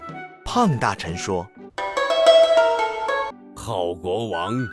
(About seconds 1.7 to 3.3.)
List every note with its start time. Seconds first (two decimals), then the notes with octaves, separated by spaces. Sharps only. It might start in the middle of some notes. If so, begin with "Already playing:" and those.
1.78 G3
1.97 C#5
2.10 E5
2.26 E5
2.43 E5
2.57 A#4
2.79 A4
3.08 C#5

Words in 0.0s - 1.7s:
胖大臣说